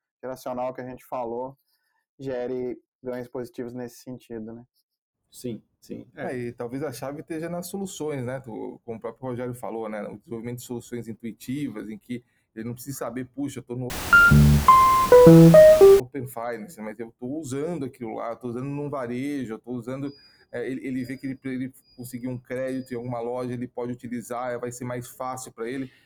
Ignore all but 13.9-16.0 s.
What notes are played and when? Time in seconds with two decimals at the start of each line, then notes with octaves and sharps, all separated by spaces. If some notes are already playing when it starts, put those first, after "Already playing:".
14.13 F6
14.31 D2
14.68 C6
15.12 B4
15.27 E3
15.54 D#5
15.81 G4